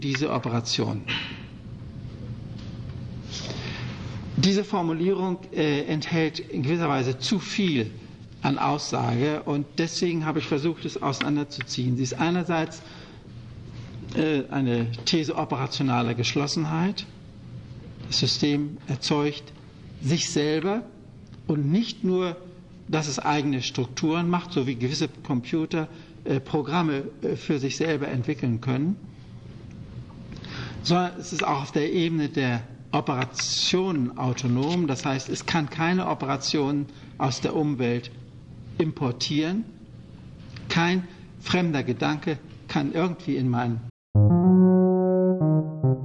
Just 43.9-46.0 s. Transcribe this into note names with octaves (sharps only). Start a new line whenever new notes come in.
G#2
F3
F#3
D#3
C3